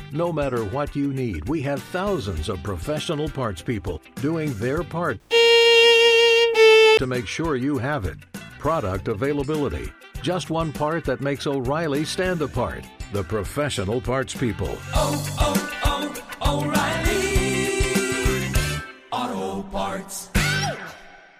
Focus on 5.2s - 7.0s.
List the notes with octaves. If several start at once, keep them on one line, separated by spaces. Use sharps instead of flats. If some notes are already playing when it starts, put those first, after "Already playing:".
A#4
A4